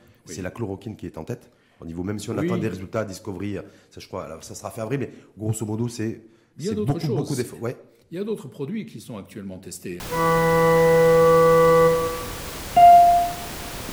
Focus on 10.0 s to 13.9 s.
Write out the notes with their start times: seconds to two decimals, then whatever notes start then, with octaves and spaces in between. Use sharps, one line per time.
10.11 E3 B4
12.76 F5